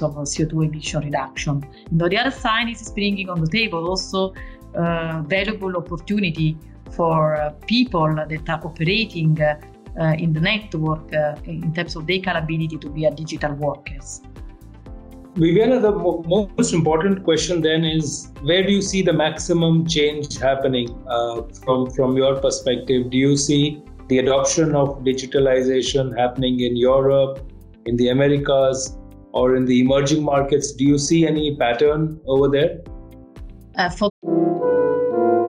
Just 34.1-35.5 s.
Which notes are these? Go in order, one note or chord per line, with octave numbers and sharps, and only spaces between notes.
E3 G3 C4 E4 F4
F#2 D3 A4 B4
A2 A#3 F4 B4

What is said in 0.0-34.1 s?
of CO2 emission reduction. And on the other side, is bringing on the table also uh, valuable opportunity for uh, people that are operating uh, in the network uh, in terms of their capability to be a digital workers. Viviana, the most important question then is where do you see the maximum change happening uh, from, from your perspective? Do you see the adoption of digitalization happening in Europe, in the Americas or in the emerging markets? Do you see any pattern over there? Uh, for